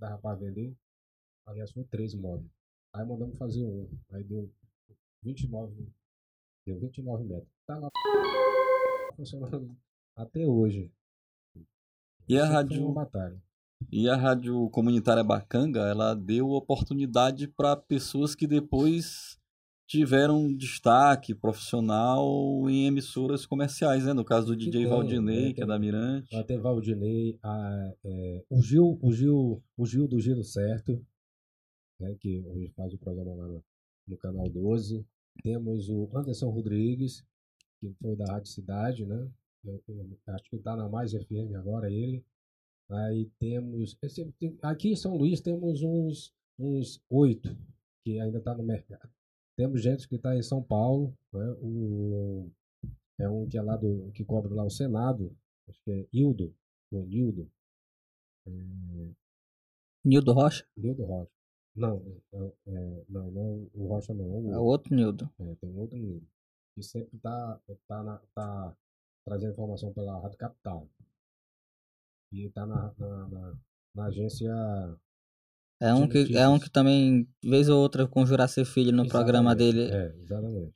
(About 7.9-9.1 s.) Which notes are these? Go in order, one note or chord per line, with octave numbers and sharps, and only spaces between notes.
B5
G#4
G4
C#6
C5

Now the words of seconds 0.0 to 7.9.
dava para vender, aliás foi três módulos. Aí mandamos fazer um, aí deu 29, deu 29 metros. Tá lá